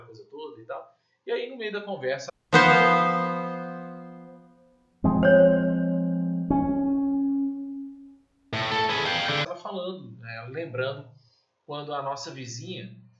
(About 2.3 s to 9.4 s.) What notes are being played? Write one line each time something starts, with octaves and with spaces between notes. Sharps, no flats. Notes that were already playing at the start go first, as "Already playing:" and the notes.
F3 B3 C5 F5
F3 G#3 C4
C5 C#5
C#4
A2
A4
G#4 B4
F5 G5
D3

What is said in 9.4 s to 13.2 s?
ela falando, né, lembrando quando a nossa vizinha,